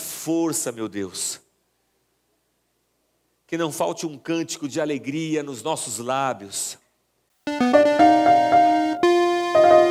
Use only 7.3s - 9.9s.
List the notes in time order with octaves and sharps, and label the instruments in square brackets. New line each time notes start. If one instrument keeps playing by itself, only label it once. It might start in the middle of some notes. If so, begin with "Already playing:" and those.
[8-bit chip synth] D4
B3
[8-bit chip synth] D4 [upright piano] D5
[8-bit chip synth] D4
[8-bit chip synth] D#4 [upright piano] F5
[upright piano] F5
F5
[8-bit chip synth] F4
[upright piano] D#5
F5
D#5